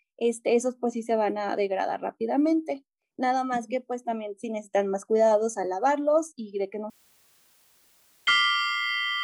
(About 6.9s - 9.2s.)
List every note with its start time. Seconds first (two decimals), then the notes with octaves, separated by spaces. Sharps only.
8.27 D6 F6 B6 C7 G7